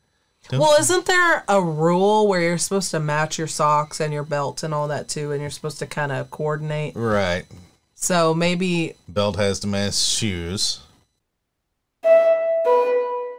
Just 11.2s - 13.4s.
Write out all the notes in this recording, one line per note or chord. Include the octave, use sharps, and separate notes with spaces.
E5
B4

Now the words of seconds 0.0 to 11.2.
Don't Well, isn't there a rule where you're supposed to match your socks and your belt and all that too, and you're supposed to kind of coordinate? Right. So maybe, Belt has to match shoes.